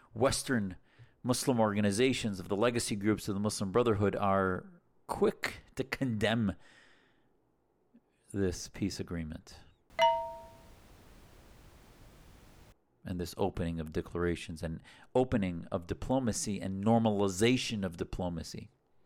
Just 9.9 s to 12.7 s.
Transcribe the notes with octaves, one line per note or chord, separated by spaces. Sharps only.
E5 A#5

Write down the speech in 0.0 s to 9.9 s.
Western Muslim organizations of the legacy groups of the Muslim Brotherhood are quick to condemn this peace agreement